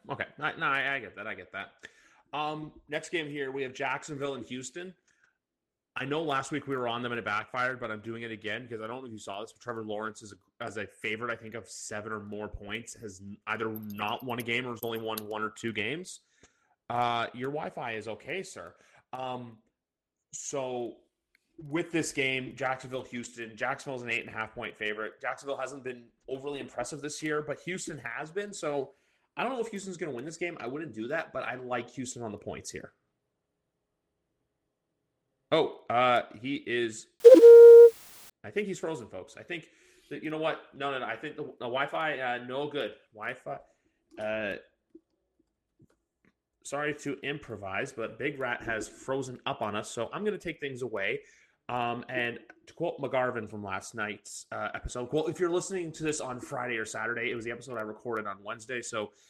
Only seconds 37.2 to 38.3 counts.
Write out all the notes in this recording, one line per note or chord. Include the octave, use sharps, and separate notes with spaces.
A#4
C5
E4
A#4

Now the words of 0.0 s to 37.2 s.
Okay. No, I, I, get that. I get that. Um, next game here, we have Jacksonville and Houston. I know last week we were on them and it backfired, but I'm doing it again because I don't know if you saw this. But Trevor Lawrence is a, as a favorite, I think, of seven or more points, has either not won a game or has only won one or two games. Uh, your Wi-Fi is okay, sir. Um, so with this game, Jacksonville, Houston. Jacksonville's an eight and a half point favorite. Jacksonville hasn't been overly impressive this year, but Houston has been. So I don't know if Houston's going to win this game. I wouldn't do that, but I like Houston on the points here. Oh, uh, he is.